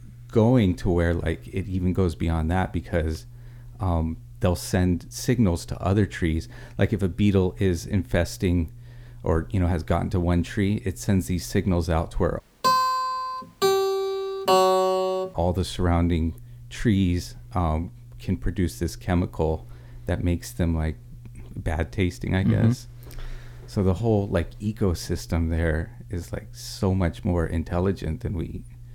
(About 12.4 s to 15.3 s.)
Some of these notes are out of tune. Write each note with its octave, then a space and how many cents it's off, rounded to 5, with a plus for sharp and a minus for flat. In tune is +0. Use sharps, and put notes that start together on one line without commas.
C5 -25
G4 -20
F#3 +20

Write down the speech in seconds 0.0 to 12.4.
going to where like it even goes beyond that because um, they'll send signals to other trees like if a beetle is infesting or you know has gotten to one tree it sends these signals out to where